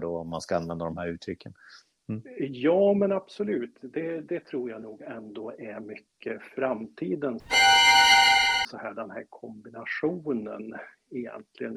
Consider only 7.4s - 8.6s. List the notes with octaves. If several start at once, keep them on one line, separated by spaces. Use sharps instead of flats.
G5 A#5 F#6 C7